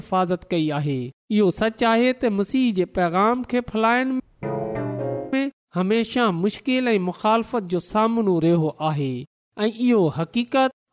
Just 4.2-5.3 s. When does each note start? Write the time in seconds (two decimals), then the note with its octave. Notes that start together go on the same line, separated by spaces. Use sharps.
4.43 A2 C#3 E3 G#3 F4
4.75 B2 G3 D4 E5
4.98 C#3 C4 D#4 F4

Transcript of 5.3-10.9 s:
में हमेशह मुश्किल ऐं मुखालत जो सामनो रहियो आहे ऐं इहो हक़ीक़त